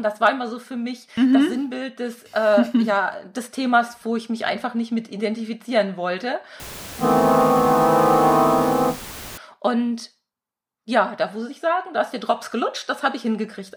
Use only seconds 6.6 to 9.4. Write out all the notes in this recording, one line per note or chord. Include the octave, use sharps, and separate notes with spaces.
D#3 E3 A3 B3 C4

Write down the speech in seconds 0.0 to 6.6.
Das war immer so für mich mhm. das Sinnbild des, äh, ja, des Themas, wo ich mich einfach nicht mit identifizieren wollte.